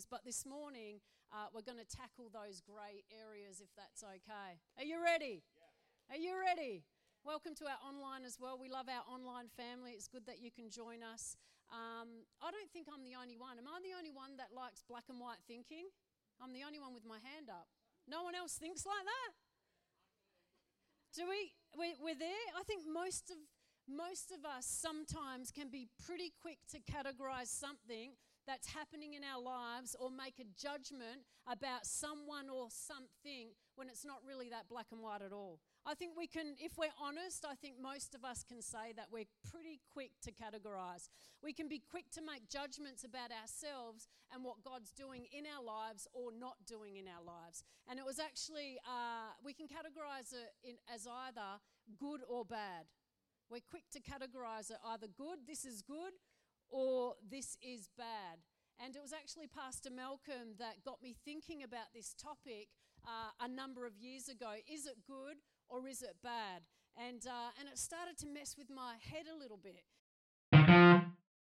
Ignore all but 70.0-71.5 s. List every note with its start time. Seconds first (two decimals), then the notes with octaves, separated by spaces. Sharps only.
70.53 D#3
70.68 F3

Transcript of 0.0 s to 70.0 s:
But this morning, uh, we're going to tackle those grey areas if that's okay. Are you ready? Yeah. Are you ready? Welcome to our online as well. We love our online family. It's good that you can join us. Um, I don't think I'm the only one. Am I the only one that likes black and white thinking? I'm the only one with my hand up. No one else thinks like that? Do we? We're, there. I think most of most of us sometimes can be pretty quick to categorize something that's happening in our lives or make a judgment about someone or something when it's not really that black and white at all. I think we can, if we're honest, I think most of us can say that we're pretty quick to categorize. We can be quick to make judgments about ourselves and what God's doing in our lives or not doing in our lives. And it was actually, uh, we can categorize it in, as either good or bad. We're quick to categorize it either good, this is good, or this is bad. And it was actually Pastor Malcolm that got me thinking about this topic uh, a number of years ago. Is it good or is it bad? And, uh, and it started to mess with my head a little bit.